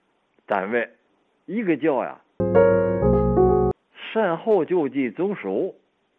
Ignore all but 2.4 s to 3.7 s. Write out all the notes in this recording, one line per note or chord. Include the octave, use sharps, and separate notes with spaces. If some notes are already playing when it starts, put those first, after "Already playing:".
Already playing: G#2 F#3 C4 F4 G#4 C5
A#4 C#5
C2 C3 F#3 A#3 G#4 C5
G#4
F#4
G#4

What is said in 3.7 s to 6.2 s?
善后救济总署，